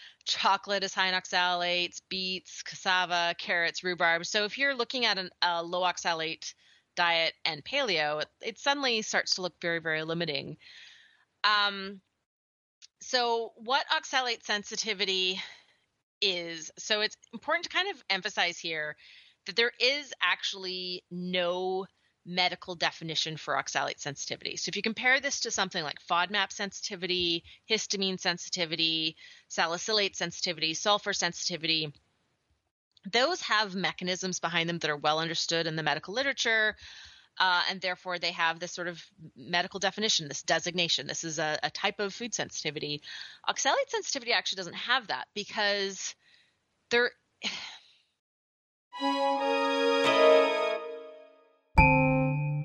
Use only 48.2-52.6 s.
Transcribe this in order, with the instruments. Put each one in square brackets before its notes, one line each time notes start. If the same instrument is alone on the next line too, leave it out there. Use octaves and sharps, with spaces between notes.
[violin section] C#4 G#5 B5
[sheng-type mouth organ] C#4 A#5 [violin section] A#4 D#6 G#6
[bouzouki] A3 E4 D#5
[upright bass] D3 [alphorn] C4 [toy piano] A5 [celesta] D7 D#7